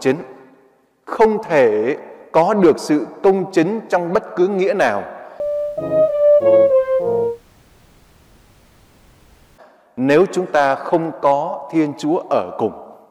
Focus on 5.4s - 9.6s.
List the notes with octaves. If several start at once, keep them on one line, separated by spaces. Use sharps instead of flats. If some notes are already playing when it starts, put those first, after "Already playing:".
Already playing: D5
F2 C#3 E3 D#5
D5
A2 F3 C#5
C5
A2 F3 A#4